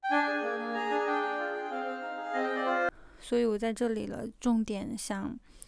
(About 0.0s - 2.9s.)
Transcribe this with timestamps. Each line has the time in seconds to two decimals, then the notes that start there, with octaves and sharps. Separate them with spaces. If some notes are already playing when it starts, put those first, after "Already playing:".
0.04 G5
0.11 D4 G#5
0.27 G#4
0.42 A#3
0.59 A#3
0.74 G#4 A#5
0.90 D4 G#5
1.07 D4 G5
1.22 G#4
1.38 F4
1.54 G#4
1.65 G5
1.71 C4 F5
1.85 C4
2.02 D#4
2.17 G#4
2.34 C4 D#5
2.44 G5
2.50 C4
2.56 D5
2.66 F4 C5